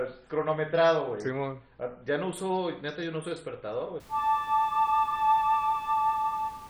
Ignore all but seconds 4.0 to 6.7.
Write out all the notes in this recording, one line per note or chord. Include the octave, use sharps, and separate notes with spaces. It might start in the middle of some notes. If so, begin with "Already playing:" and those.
A5 D6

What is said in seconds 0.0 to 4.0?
cronometrado, güey. Simón. Ah, Ya no uso, neta, yo no uso despertador, güey.